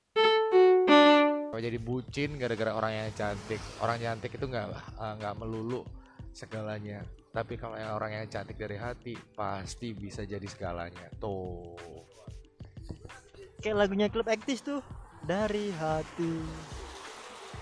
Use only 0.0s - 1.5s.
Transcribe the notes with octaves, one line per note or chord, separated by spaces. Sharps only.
A4
F#4
D4